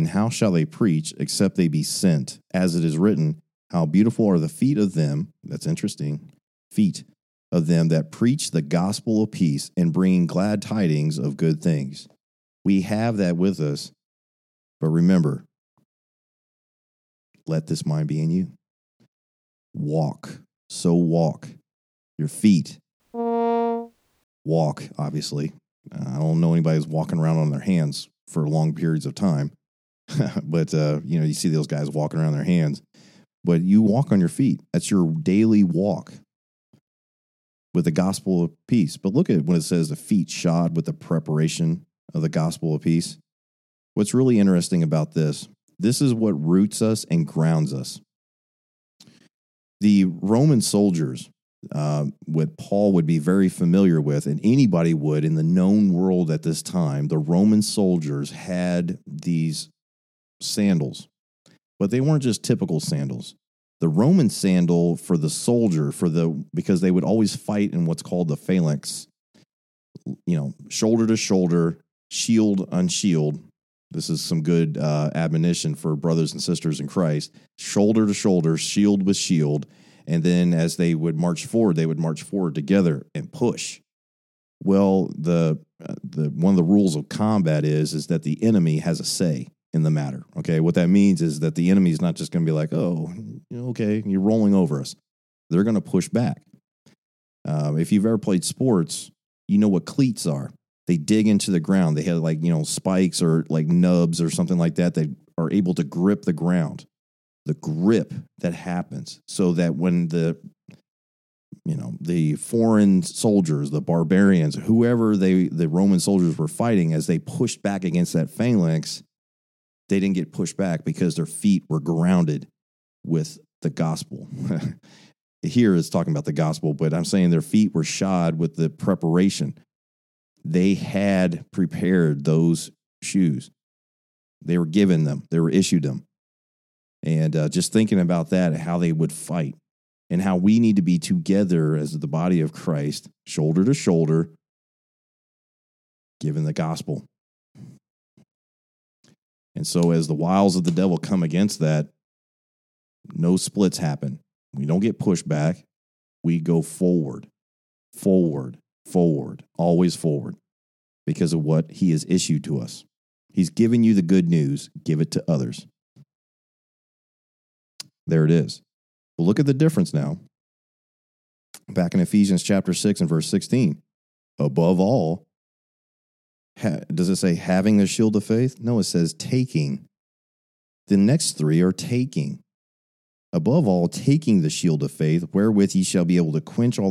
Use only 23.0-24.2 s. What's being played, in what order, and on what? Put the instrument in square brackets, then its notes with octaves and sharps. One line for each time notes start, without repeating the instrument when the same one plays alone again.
[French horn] A#3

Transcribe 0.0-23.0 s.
And how shall they preach except they be sent? As it is written, How beautiful are the feet of them. That's interesting. Feet of them that preach the gospel of peace and bring glad tidings of good things. We have that with us. But remember, let this mind be in you. Walk. So walk. Your feet